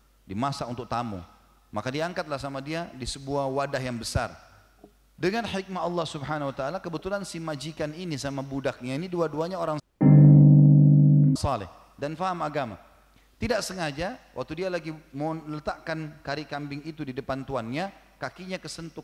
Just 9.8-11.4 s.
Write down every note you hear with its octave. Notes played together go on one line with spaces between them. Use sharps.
D3 G3 B3 C4 D#4